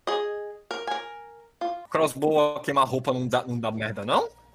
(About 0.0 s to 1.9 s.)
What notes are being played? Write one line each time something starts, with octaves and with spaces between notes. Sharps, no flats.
G#4 D#5
A#4
A#4 G#5
F4